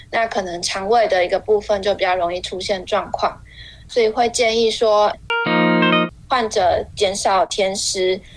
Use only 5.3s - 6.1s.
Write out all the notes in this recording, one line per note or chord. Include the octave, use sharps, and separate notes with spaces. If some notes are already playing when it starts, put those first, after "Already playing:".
Already playing: A#4
F3 A#3 D#4
C5
D#5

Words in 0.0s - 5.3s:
那可能肠胃的一个部分就比较容易出现状况。所以会建议说，